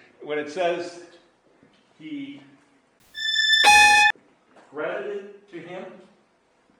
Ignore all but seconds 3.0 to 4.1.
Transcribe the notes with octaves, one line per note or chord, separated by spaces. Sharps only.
A6
G#5